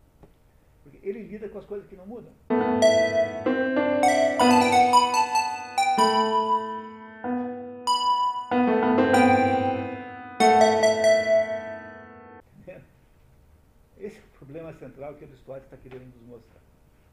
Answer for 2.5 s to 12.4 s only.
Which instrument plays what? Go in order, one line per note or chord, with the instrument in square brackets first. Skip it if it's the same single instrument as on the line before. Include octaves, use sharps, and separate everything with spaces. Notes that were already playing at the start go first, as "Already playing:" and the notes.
Already playing: [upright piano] A3 B3
B3
[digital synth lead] E5
[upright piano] C4
D4
[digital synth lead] F#5
E5
[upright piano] B3 [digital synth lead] B5
[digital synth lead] A5
G5
F#5
B5
A5
A5
G5
[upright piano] A3 [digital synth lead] B5
[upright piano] B3
[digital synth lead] B5
[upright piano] B3
A3
B3
C4
[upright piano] B3 [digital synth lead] G5
[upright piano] A3 [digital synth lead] F#5
[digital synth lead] E5
E5
E5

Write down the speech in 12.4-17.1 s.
Entendeu? Esse é o problema central que Aristóteles está querendo nos mostrar.